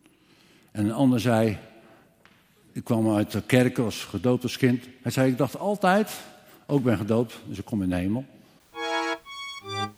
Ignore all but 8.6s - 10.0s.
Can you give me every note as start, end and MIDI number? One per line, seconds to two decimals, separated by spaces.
8.75 9.13 64
8.75 9.13 70
8.75 9.13 80
8.75 9.13 85
9.26 9.58 85
9.63 9.84 44
9.63 9.84 67
9.63 9.84 86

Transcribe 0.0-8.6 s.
En een ander zei, ik kwam uit de kerk als gedoopt als kind. Hij zei, ik dacht altijd, ook ben gedoopt, dus ik kom in de hemel.